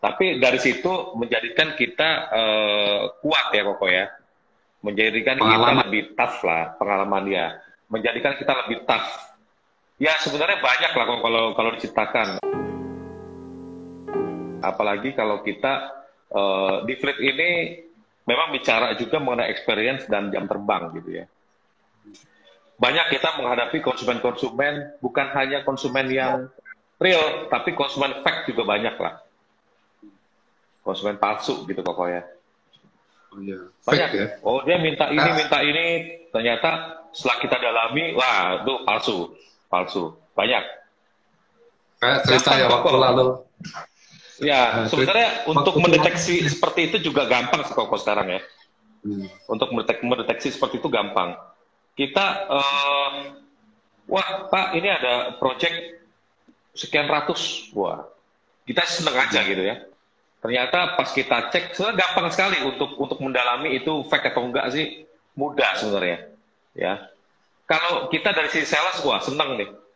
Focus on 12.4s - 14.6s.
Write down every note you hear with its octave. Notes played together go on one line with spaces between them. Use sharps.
G4
F2 C3 D#3 G#3 G#4
G#4
G#2 F3 C4 D#4 G4 A#4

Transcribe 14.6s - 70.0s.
Apalagi kalau kita uh, di fleet ini memang bicara juga mengenai experience dan jam terbang gitu ya. Banyak kita menghadapi konsumen-konsumen, bukan hanya konsumen yang real, tapi konsumen fake juga banyak lah konsumen palsu gitu pokoknya. Oh, iya. Banyak ya. Oh dia minta ini, nah. minta ini, ternyata setelah kita dalami, wah itu palsu, palsu, banyak. Kayak cerita ya waktu lalu. Ya, nah, sebenarnya untuk mendeteksi seperti itu juga gampang sih kok sekarang ya. Hmm. Untuk mendeteksi, mendeteksi seperti itu gampang. Kita, uh, wah Pak, ini ada project sekian ratus, wah. Kita seneng aja gitu ya. Ternyata pas kita cek sebenarnya gampang sekali untuk untuk mendalami itu fake atau enggak sih. Mudah sebenarnya ya. Kalau kita dari sisi sales gua seneng nih.